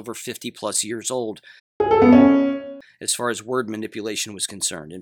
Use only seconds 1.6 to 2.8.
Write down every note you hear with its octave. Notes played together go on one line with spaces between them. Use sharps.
G#4
A4
B3
C#4